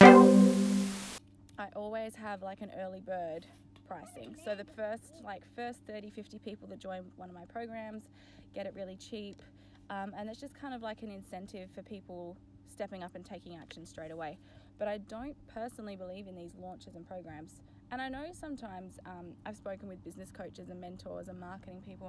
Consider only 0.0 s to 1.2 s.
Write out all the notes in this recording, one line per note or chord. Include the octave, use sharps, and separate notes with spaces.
G3 B3 C5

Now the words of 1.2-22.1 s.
I always have like an early bird pricing. So the first like first 30 50 people that join one of my programs get it really cheap. Um, and it's just kind of like an incentive for people stepping up and taking action straight away. But I don't personally believe in these launches and programs. And I know sometimes um, I've spoken with business coaches and mentors and marketing people,